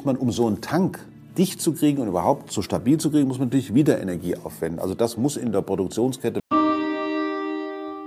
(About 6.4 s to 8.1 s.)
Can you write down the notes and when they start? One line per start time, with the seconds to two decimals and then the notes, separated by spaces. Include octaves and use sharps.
6.51 D#4 G4 D6